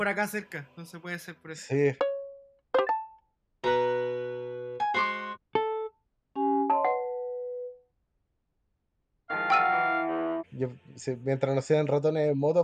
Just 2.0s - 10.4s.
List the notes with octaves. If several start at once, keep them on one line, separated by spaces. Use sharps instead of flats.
C#5
G4 C5
A5
B2 B4 A#5
G#5
G#3 F#4 C5 C6 D6
A4
C#4 G4 G#5
C#5 D#5 A5 C6
B4 F#5
D#3 F3 G#3 F5
F#3 F4 G5 E6 D#7
E3
E2